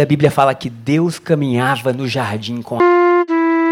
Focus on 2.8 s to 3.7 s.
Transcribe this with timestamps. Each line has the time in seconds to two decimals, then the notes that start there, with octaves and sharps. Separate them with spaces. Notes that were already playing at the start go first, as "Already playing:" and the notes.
Already playing: F4
3.28 E4